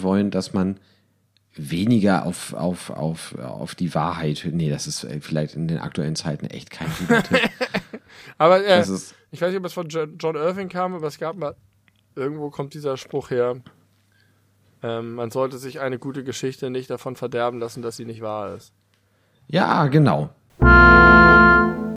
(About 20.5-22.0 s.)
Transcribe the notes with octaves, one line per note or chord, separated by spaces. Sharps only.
B1 E2 A3 B3 F4